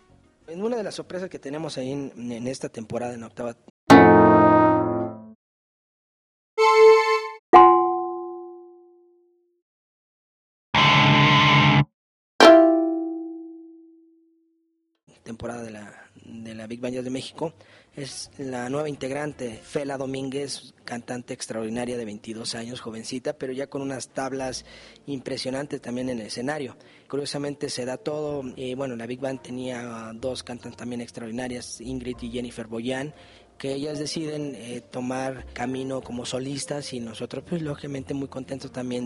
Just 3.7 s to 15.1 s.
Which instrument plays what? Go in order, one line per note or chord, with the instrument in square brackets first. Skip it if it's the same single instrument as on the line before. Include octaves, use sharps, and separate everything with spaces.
[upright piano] F2 A2 F3 [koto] A3 [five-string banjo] C#4 A#4 F#5 [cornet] D#4
[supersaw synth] A4 C6 C#7
[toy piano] F4 F#5 G#5 C6
[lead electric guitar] C#2 D3
[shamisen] E4 F4 G4